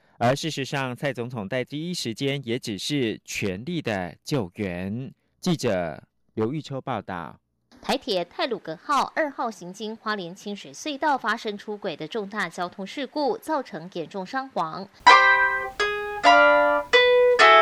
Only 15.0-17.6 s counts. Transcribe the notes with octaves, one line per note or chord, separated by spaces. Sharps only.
G4 C5 G5 B5
G#4
D4 F5 B5
B4
E4 F#4 G#4 A4